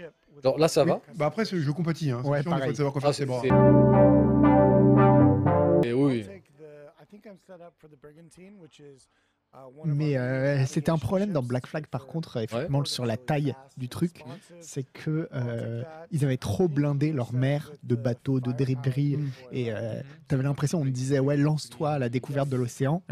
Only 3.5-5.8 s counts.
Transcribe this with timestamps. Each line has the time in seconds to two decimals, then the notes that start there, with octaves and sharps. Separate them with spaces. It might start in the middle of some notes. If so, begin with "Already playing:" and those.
Already playing: D2 C3 G3 D4
3.66 D2
3.91 C3 G3 D4
4.17 D2
4.43 C3 G3 D4
4.68 D2
4.94 C3 G3 D4
5.19 G2
5.45 D3 F3